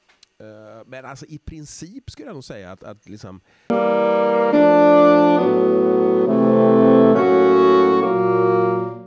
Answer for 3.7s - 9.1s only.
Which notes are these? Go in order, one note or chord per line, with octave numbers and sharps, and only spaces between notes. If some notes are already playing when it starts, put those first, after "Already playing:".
Already playing: E3 G3 A#3
F3 A3 D4
A2 F#3 B3
C3 E3 A3 C4
A2 F#3 A#3 C#4 F#4
A#2 F#3 A#3